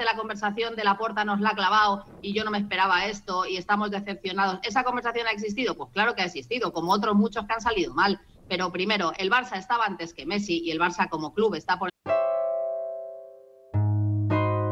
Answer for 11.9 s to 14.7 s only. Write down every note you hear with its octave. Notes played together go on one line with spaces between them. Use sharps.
G4 C5 C#5 E5
G#2
D#4 F#4 C5 D#5 B5 C6